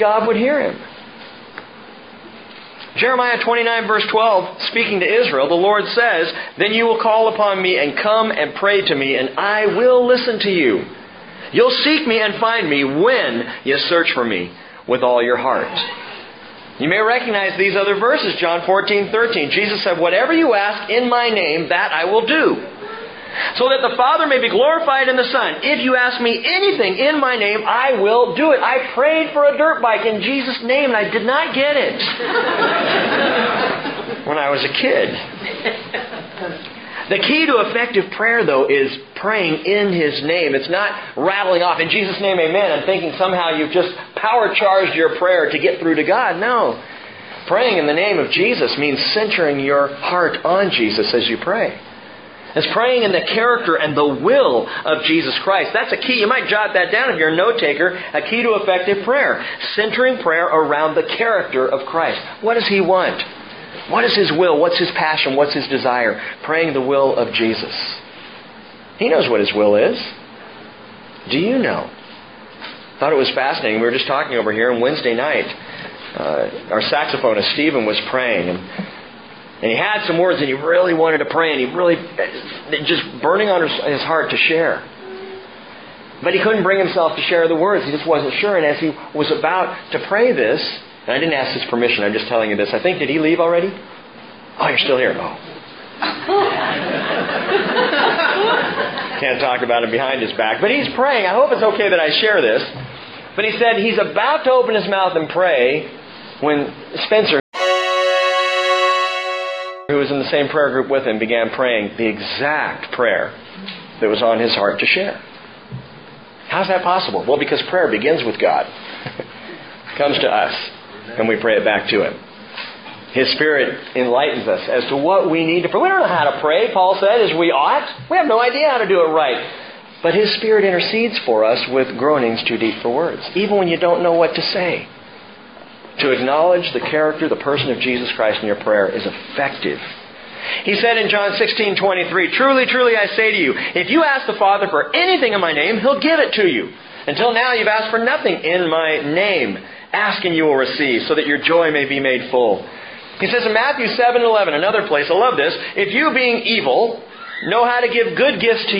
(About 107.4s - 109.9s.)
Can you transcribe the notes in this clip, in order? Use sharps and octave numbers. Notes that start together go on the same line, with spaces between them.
F#4 C#5 E5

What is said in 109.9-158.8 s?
who was in the same prayer group with him, began praying the exact prayer that was on his heart to share. How's that possible? Well, because prayer begins with God, comes to us, and we pray it back to Him. His Spirit enlightens us as to what we need to pray. We don't know how to pray, Paul said, as we ought. We have no idea how to do it right. But His Spirit intercedes for us with groanings too deep for words, even when you don't know what to say. To acknowledge the character, the person of Jesus Christ in your prayer is effective. He said in John 16, 23, Truly, truly, I say to you, if you ask the Father for anything in my name, He'll give it to you. Until now, you've asked for nothing in my name. Ask and you will receive, so that your joy may be made full. He says in Matthew 7, 11, another place, I love this, if you being evil know how to give good gifts to